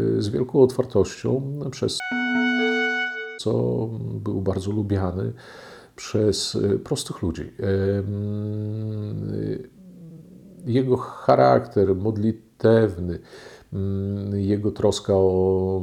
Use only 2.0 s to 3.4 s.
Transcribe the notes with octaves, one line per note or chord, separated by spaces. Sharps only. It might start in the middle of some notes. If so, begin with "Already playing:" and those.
Already playing: F#5
B3
B3
A4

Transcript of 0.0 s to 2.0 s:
z wielką otwartością, przez